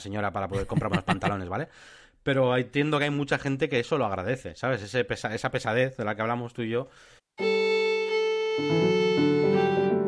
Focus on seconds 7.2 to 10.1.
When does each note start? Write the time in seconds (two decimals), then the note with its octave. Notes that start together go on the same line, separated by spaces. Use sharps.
7.39 G3 A4
8.11 A4
8.58 D3
8.70 E3
8.81 F#3
9.17 D3
9.43 G3
9.52 F#3 G4
9.77 G3
9.90 A3